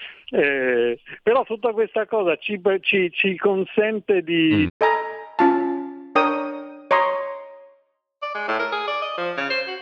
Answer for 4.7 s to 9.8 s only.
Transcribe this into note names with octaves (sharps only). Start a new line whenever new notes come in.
A4 D#5 G#5 A#5 B5
C#4 F4 A5
D4 A#4 C#5 G5 D#6
C#5 D#5 A#5 C6 D#6
D5
G#3
A2
A#4
G#4
D5
D#5
F3
C#3
C5
F#4